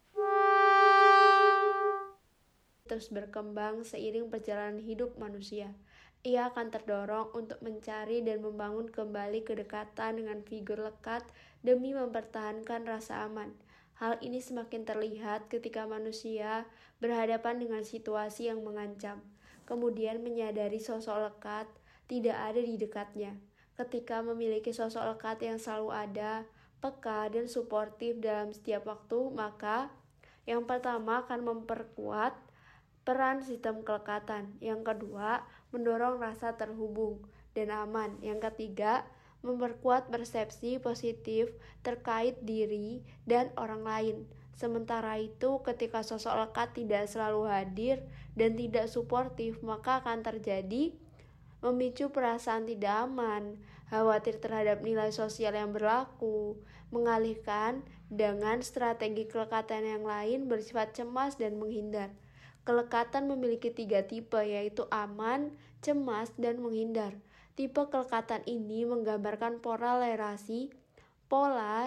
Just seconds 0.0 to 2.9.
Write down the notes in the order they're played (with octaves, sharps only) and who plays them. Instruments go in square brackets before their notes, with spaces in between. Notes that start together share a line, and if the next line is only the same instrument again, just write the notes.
[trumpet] G4 [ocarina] G#4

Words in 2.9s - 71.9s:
terus berkembang seiring perjalanan hidup manusia ia akan terdorong untuk mencari dan membangun kembali kedekatan dengan figur lekat demi mempertahankan rasa aman. Hal ini semakin terlihat ketika manusia berhadapan dengan situasi yang mengancam, kemudian menyadari sosok lekat tidak ada di dekatnya. Ketika memiliki sosok lekat yang selalu ada, peka, dan suportif dalam setiap waktu, maka yang pertama akan memperkuat Peran sistem kelekatan. Yang kedua, mendorong rasa terhubung dan aman. Yang ketiga, memperkuat persepsi positif terkait diri dan orang lain. Sementara itu, ketika sosok lekat tidak selalu hadir dan tidak suportif, maka akan terjadi memicu perasaan tidak aman, khawatir terhadap nilai sosial yang berlaku, mengalihkan dengan strategi kelekatan yang lain bersifat cemas dan menghindar. Kelekatan memiliki tiga tipe, yaitu aman, cemas, dan menghindar. Tipe kelekatan ini menggambarkan pola lerasi pola